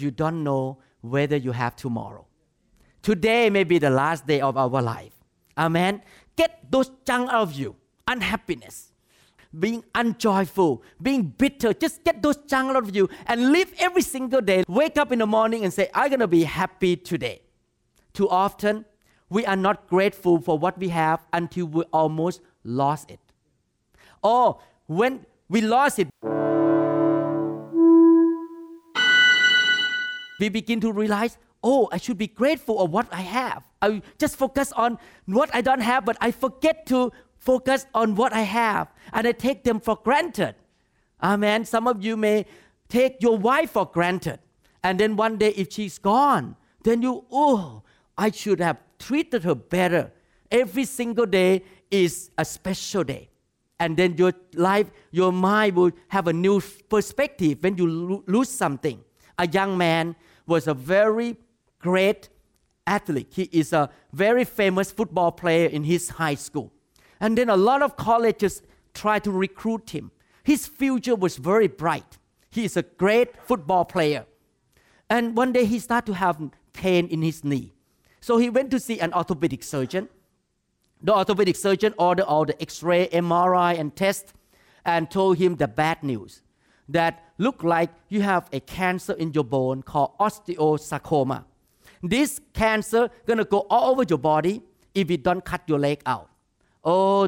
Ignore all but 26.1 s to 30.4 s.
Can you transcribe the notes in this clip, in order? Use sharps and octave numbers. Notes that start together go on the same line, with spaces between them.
A2 D3 E4
E4
F#6 B6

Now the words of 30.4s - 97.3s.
we begin to realize, oh, I should be grateful of what I have. I just focus on what I don't have, but I forget to focus on what I have, and I take them for granted. Amen. Some of you may take your wife for granted, and then one day if she's gone, then you, oh, I should have treated her better. Every single day is a special day. And then your life, your mind will have a new perspective when you lo- lose something. A young man was a very great athlete. He is a very famous football player in his high school. And then a lot of colleges try to recruit him. His future was very bright. He is a great football player. And one day he started to have pain in his knee. So he went to see an orthopedic surgeon. The orthopedic surgeon ordered all the X-ray, MRI, and tests, and told him the bad news that look like you have a cancer in your bone called osteosarcoma. This cancer gonna go all over your body if you don't cut your leg out. Oh,